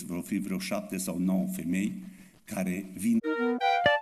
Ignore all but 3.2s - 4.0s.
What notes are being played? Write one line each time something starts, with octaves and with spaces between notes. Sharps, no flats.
D#4 A#4
B3
B4 F5 G5
D5 A5